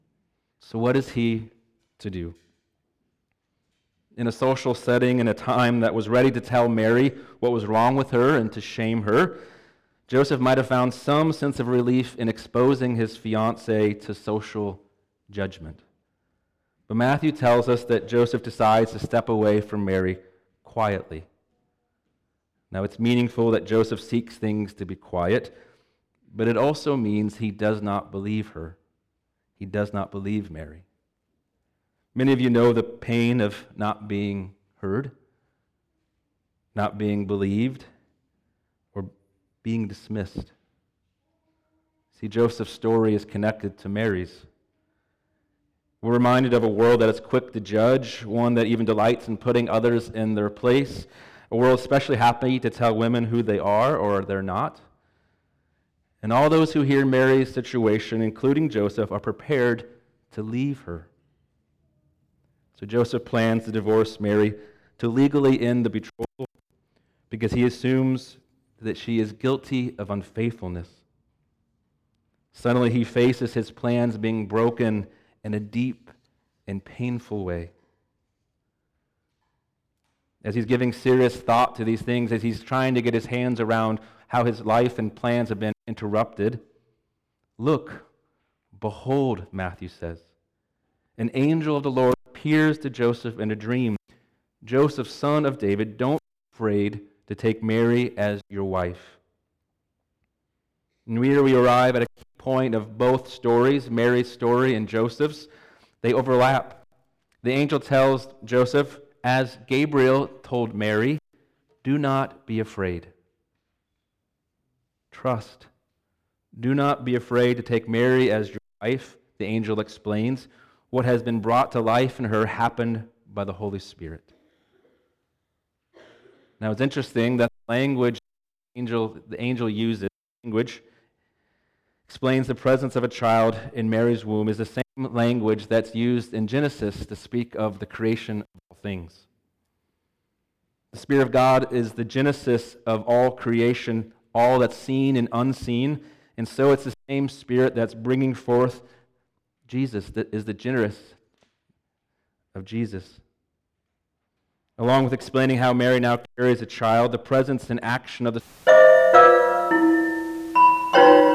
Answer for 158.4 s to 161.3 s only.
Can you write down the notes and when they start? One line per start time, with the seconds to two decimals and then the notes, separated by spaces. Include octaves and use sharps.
158.67 C5 D#5 E5 D6
159.13 F4 B4 D5 F5 D6 E6
159.71 E4
160.55 B5
160.93 D#4 F4 B4 C#5 G5 C6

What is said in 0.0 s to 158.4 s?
So, what is he to do? In a social setting, in a time that was ready to tell Mary what was wrong with her and to shame her, Joseph might have found some sense of relief in exposing his fiancee to social judgment. But Matthew tells us that Joseph decides to step away from Mary quietly. Now, it's meaningful that Joseph seeks things to be quiet, but it also means he does not believe her. He does not believe Mary. Many of you know the pain of not being heard, not being believed, or being dismissed. See, Joseph's story is connected to Mary's. We're reminded of a world that is quick to judge, one that even delights in putting others in their place, a world especially happy to tell women who they are or they're not. And all those who hear Mary's situation, including Joseph, are prepared to leave her. So Joseph plans to divorce Mary to legally end the betrothal because he assumes that she is guilty of unfaithfulness. Suddenly, he faces his plans being broken in a deep and painful way. As he's giving serious thought to these things, as he's trying to get his hands around how his life and plans have been interrupted, look, behold, Matthew says, an angel of the Lord appears to Joseph in a dream. Joseph, son of David, don't be afraid to take Mary as your wife. And here we arrive at a key point of both stories, Mary's story and Joseph's. They overlap. The angel tells Joseph, as Gabriel told Mary, do not be afraid. Trust. Do not be afraid to take Mary as your wife, the angel explains. What has been brought to life in her happened by the Holy Spirit. Now it's interesting that the language the angel, the angel uses, language, explains the presence of a child in Mary's womb is the same language that's used in Genesis to speak of the creation of all things. The Spirit of God is the genesis of all creation, all that's seen and unseen. And so it's the same Spirit that's bringing forth Jesus, that is the genesis of Jesus. Along with explaining how Mary now carries a child, the presence and action of the